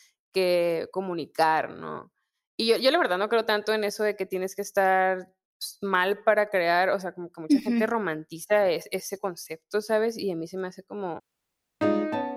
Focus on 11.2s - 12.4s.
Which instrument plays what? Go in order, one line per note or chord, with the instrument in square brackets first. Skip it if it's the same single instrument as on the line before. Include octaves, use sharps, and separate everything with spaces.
[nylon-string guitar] G3 G#3 F4 [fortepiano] D#4
[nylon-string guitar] B3 C#4 [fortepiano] A5